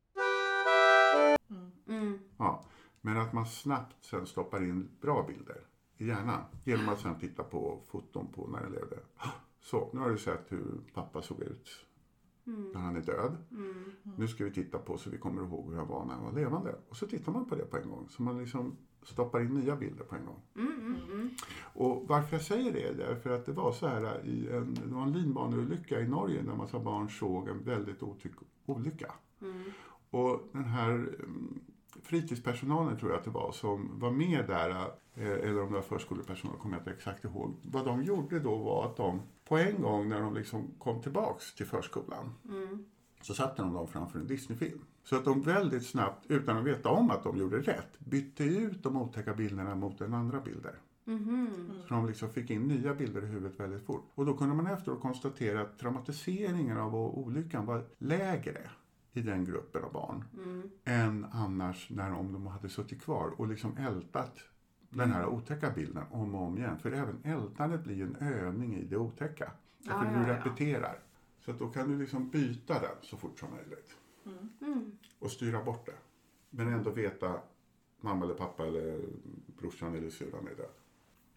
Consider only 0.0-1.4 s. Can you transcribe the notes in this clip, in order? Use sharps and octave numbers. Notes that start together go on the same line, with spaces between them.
G4 B4 G5
G4 B4 E5 G5
D4 A4 D5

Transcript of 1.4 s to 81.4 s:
mm, Ja, men att man snabbt sen stoppar in bra bilder i hjärnan. Genom att sen titta på foton på när den levde. Så, nu har du sett hur pappa såg ut när han är död. Nu ska vi titta på så vi kommer ihåg hur han var när han var levande. Och så tittar man på det på en gång. Så man liksom stoppar in nya bilder på en gång. Och varför jag säger det är därför att det var så här i en, det var en linbaneolycka i Norge där massa barn såg en väldigt otyck olycka. Och den här mm, fritidspersonalen tror jag att det var som var med där, eh, eller om det var förskolepersonal, kommer jag inte exakt ihåg. Vad de gjorde då var att de på en gång när de liksom kom tillbaks till förskolan så satte de dem framför en Disneyfilm. Så att de väldigt snabbt, utan att veta om att de gjorde rätt, bytte ut de otäcka bilderna mot en andra bilder. Så de liksom fick in nya bilder i huvudet väldigt fort. Och då kunde man efteråt konstatera att traumatiseringen av olyckan var lägre i den gruppen av barn än annars när om de hade suttit kvar och liksom ältat den här otäcka bilden om och om igen. För även ältandet blir en övning i det otäcka. Därför Ja, du ja, ja. repeterar. Så att då kan du liksom byta den så fort som möjligt. mm. Och styra bort det. Men ändå veta mamma eller pappa eller brorsan eller syrran är död.